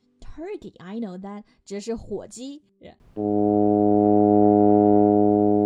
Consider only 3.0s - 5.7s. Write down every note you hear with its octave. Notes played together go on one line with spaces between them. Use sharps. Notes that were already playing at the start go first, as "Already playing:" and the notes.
G#2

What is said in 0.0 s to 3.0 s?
Turkey, I know that，指的是火鸡。